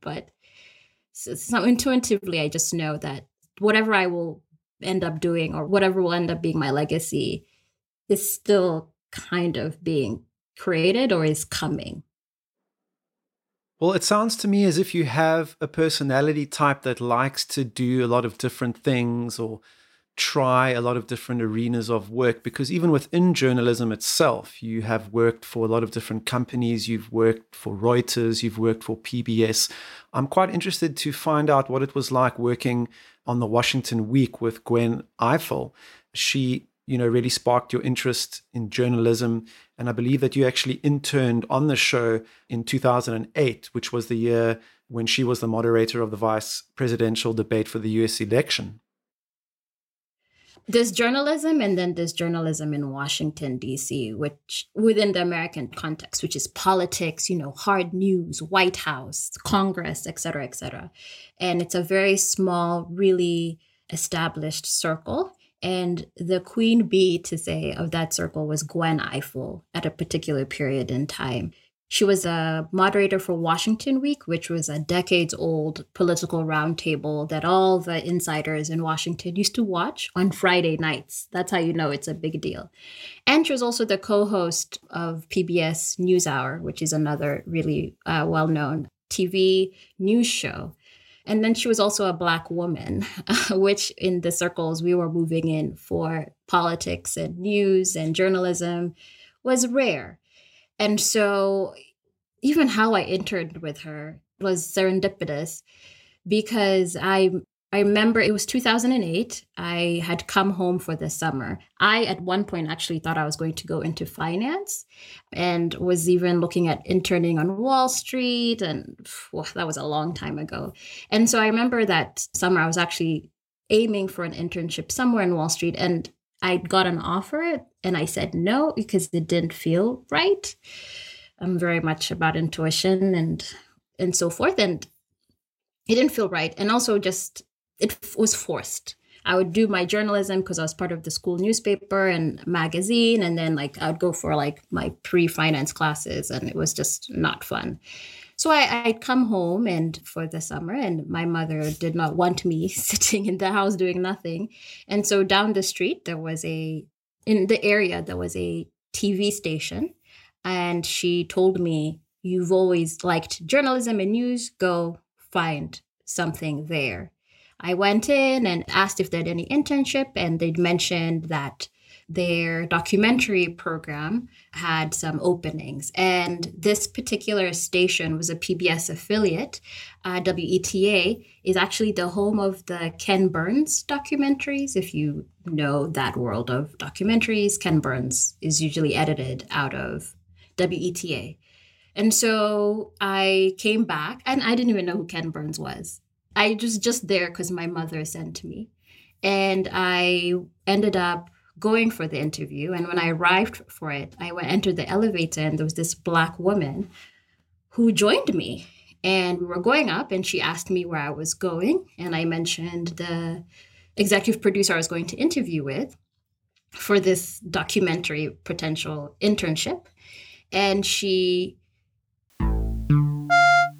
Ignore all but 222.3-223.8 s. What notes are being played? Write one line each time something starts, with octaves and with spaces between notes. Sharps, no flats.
A1 A2
D3
F5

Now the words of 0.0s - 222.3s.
But so, intuitively, I just know that whatever I will end up doing or whatever will end up being my legacy is still kind of being created or is coming. Well, it sounds to me as if you have a personality type that likes to do a lot of different things or try a lot of different arenas of work because even within journalism itself, you have worked for a lot of different companies. You've worked for Reuters, you've worked for PBS. I'm quite interested to find out what it was like working on the Washington Week with Gwen Ifill. She, you know, really sparked your interest in journalism. And I believe that you actually interned on the show in 2008, which was the year when she was the moderator of the vice presidential debate for the US election there's journalism and then there's journalism in Washington D.C. which within the American context which is politics you know hard news White House Congress et cetera et cetera and it's a very small really established circle and the queen bee to say of that circle was Gwen Ifill at a particular period in time she was a moderator for Washington Week, which was a decades old political roundtable that all the insiders in Washington used to watch on Friday nights. That's how you know it's a big deal. And she was also the co host of PBS NewsHour, which is another really uh, well known TV news show. And then she was also a Black woman, which in the circles we were moving in for politics and news and journalism was rare. And so even how I interned with her was serendipitous because I I remember it was 2008. I had come home for the summer. I, at one point, actually thought I was going to go into finance and was even looking at interning on Wall Street. And that was a long time ago. And so I remember that summer I was actually aiming for an internship somewhere in Wall Street. And I got an offer and I said no because it didn't feel right. I'm very much about intuition and and so forth and it didn't feel right and also just it was forced. I would do my journalism because I was part of the school newspaper and magazine and then like I would go for like my pre-finance classes and it was just not fun. So I, I'd come home and for the summer, and my mother did not want me sitting in the house doing nothing. And so down the street, there was a, in the area, there was a TV station. And she told me, You've always liked journalism and news, go find something there. I went in and asked if they had any internship, and they'd mentioned that their documentary program had some openings. And this particular station was a PBS affiliate. Uh, WETA is actually the home of the Ken Burns documentaries. If you know that world of documentaries, Ken Burns is usually edited out of WETA. And so I came back, and I didn't even know who Ken Burns was. I was just there because my mother sent me. And I ended up going for the interview. And when I arrived for it, I went entered the elevator and there was this black woman who joined me. And we were going up and she asked me where I was going. And I mentioned the executive producer I was going to interview with for this documentary potential internship. And she